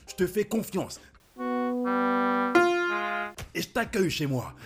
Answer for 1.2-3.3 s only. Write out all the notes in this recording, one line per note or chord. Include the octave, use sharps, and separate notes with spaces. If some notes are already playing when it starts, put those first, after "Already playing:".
B3 F#4
G3
F4
G#3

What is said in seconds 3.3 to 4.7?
et je t'accueille chez moi.